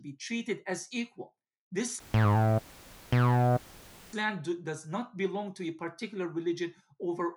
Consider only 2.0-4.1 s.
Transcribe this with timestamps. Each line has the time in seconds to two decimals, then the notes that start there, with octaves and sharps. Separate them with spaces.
2.14 A2
2.24 G#2
2.35 A2
3.12 B2